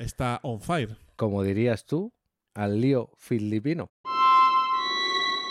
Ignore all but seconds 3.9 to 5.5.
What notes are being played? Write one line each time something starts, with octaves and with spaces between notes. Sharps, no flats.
C6 E6
C#6 B6